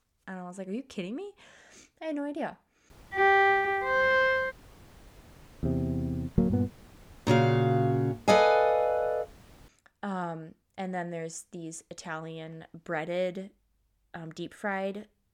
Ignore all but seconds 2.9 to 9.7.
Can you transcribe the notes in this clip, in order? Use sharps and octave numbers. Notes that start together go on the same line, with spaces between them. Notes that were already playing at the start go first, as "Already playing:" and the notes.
G4
C5
E2 C3
D1 F#3 A#3
G2 A#2 B3
A#2 C#3 F#4 F5
A4 B4 D5 D#5 F5 G#5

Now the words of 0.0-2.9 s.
And I was like, Are you kidding me? I had no idea.